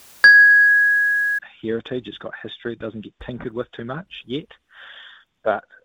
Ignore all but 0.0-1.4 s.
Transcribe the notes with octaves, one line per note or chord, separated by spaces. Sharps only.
G#6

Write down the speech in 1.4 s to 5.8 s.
heritage. It's got history. It doesn't get tinkered with too much yet, but